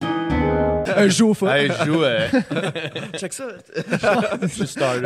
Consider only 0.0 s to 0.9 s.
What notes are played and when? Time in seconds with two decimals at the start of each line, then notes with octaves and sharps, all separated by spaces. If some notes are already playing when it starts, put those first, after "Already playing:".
0.01 E3 D#4 D#5
0.30 D#2 B3 C4 D4
0.41 G#3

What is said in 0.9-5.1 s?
Un jeu au foot. Hey, je joue. euh, Check ça. je suis starter.